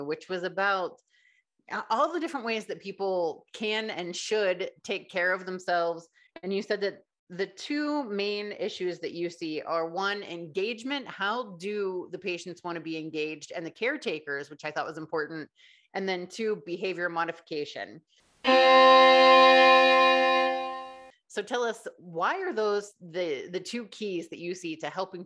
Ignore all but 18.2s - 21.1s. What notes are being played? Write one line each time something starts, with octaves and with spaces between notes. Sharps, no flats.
C4 F4